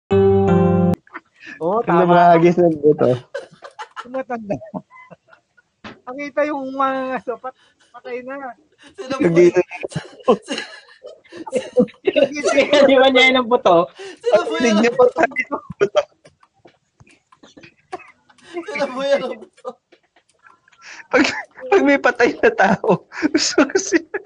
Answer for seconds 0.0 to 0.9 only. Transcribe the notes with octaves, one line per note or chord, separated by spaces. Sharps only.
G2 G3 G4
G2 F3 F4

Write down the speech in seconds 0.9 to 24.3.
Oo, Yung tama. namahagis ng buto. Tumatanda. Nakita yung mga aso, pat, patay na. Sino po dito, Di ba niya ng buto? Sino po yan? Tignan pa Sino po yan? pag, pag may patay na tao, gusto ko kasi